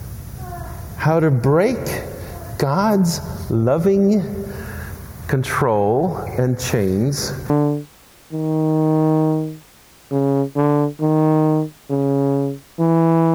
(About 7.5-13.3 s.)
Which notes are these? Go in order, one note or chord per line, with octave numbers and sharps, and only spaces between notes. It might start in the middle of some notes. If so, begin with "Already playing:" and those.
Already playing: D3
D#3
C#3
D3
D#3
C#3
E3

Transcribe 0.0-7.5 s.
How to break God's loving control and chains